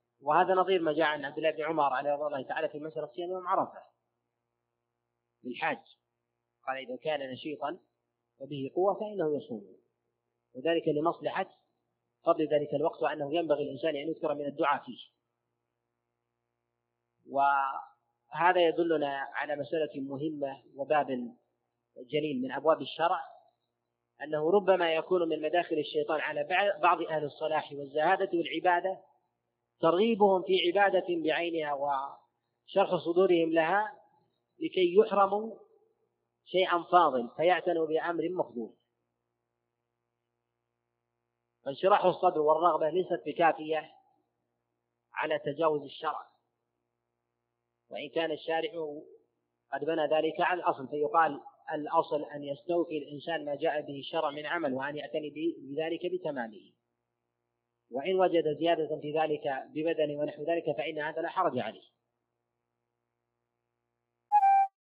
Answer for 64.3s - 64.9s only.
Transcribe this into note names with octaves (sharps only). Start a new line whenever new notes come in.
G#5
G5